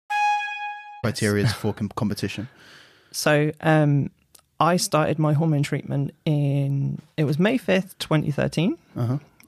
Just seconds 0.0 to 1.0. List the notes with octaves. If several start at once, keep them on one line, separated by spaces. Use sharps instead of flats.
G#5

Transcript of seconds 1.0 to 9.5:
criteria is for com- competition. So um, I started my hormone treatment in it was May fifth, twenty thirteen. Uh huh.